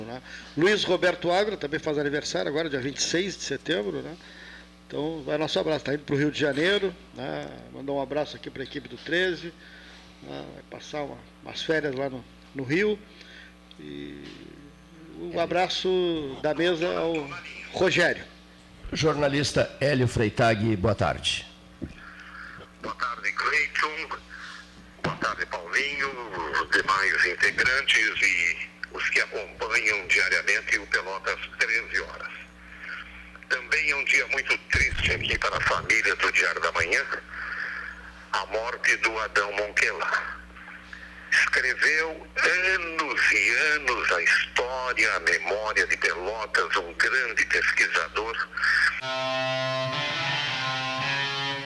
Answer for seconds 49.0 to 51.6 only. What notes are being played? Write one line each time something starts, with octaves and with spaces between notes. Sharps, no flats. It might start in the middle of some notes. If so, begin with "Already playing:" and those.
Already playing: C3
D3
E3
C#3
D3
C3
C#3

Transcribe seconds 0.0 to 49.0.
Né? Luiz Roberto Agra também faz aniversário agora, dia 26 de setembro. Né? Então, vai nosso abraço. Está indo para o Rio de Janeiro. Né? Mandar um abraço aqui para a equipe do 13. Né? Vai passar uma, umas férias lá no, no Rio. E um abraço da mesa ao Rogério. Jornalista Hélio Freitag, boa tarde. Boa tarde, Cleiton. Boa tarde, Paulinho, os demais integrantes e os que acompanham diariamente o Pelotas 13 horas. Também é um dia muito triste aqui para a família do Diário da Manhã, a morte do Adão Monquela. Escreveu anos e anos a história, a memória de Pelotas, um grande pesquisador.